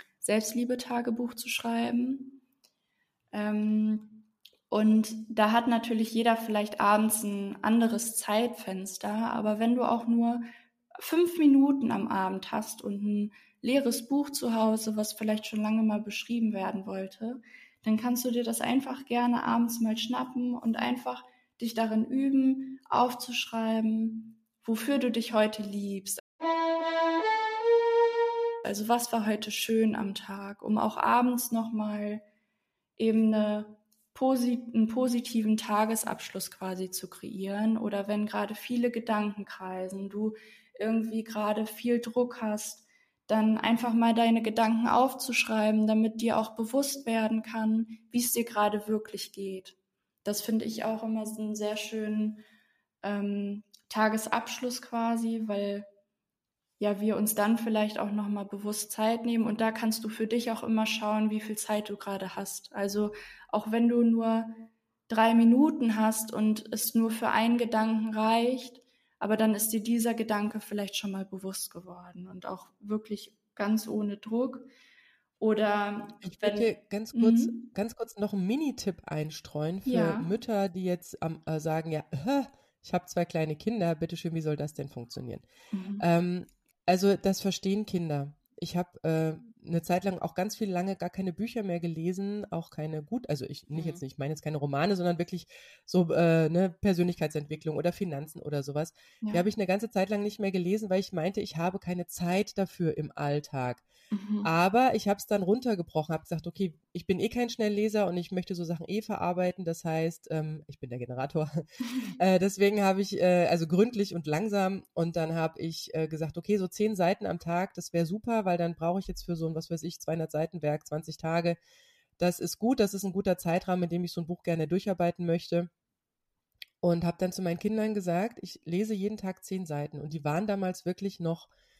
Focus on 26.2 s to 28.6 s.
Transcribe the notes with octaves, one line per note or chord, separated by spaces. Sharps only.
E4
E4
A4
A#4